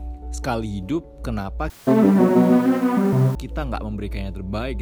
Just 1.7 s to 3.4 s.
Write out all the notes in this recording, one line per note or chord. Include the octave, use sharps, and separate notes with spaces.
C3 A3
G2 G3
B2 F#3
B2
B3
C4
B3
G3
C3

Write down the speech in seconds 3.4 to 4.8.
kita nggak memberikan yang terbaik